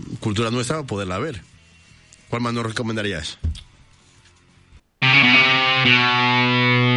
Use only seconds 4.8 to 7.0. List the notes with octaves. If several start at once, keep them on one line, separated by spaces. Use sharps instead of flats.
C3
C#3
B2
C3
B2